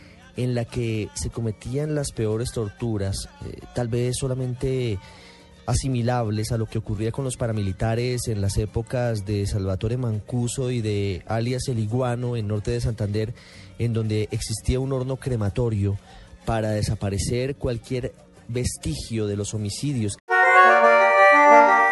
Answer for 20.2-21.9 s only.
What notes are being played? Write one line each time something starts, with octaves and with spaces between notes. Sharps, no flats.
F#4 A#4
F#4 C5
C#5
A#3 D5
A#3 D5
G4
G4
D4
A#3
G4